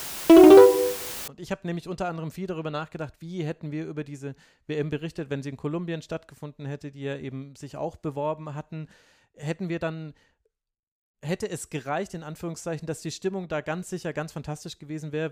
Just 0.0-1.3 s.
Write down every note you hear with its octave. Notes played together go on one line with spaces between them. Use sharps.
E4
F#4
D#4
G4
B4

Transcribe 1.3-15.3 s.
Und ich habe nämlich unter anderem viel darüber nachgedacht, wie hätten wir über diese WM berichtet, wenn sie in Kolumbien stattgefunden hätte, die ja eben sich auch beworben hatten. Hätten wir dann, hätte es gereicht, in Anführungszeichen, dass die Stimmung da ganz sicher ganz fantastisch gewesen wäre,